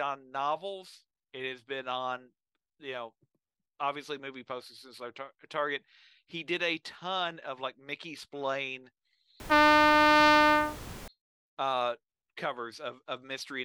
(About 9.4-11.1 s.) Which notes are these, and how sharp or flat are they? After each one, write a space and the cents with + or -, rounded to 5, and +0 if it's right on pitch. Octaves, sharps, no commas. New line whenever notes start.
D4 +45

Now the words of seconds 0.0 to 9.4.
on novels. It has been on, you know, obviously movie posters since our tar- Target. He did a ton of like Mickey Spillane